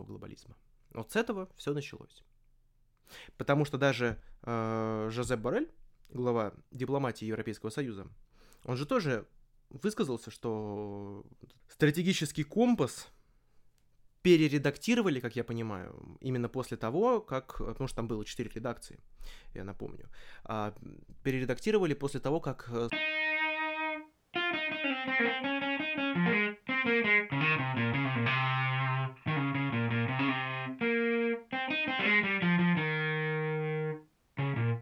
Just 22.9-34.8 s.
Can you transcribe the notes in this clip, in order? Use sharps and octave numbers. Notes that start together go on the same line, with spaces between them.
D#4
F4
D#4
D#4
C#4
C4
C4
A#3
C4
C#4
C#4
D#4
C#4
F3
A#3
G#3
C4
A#3
G#3
C#3
D#3
C3
A#2
C#3
C3
A#2
C3
D#3
C#3
C#3
A#2
A#2
C3
C#3
C3
A#3
C4
D#4
C4
G3
G#3
G3
F3
F3
D#3
C#3
A#2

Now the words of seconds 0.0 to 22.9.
глобализма. Вот с этого все началось. Потому что даже э, Жозеп Борель, глава дипломатии Европейского Союза, он же тоже высказался, что стратегический компас перередактировали, как я понимаю, именно после того, как, потому что там было четыре редакции, я напомню, а, перередактировали после того, как э,